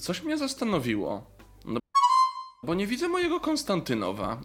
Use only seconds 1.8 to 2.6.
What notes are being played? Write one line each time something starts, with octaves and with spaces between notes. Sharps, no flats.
C#6
B5
C6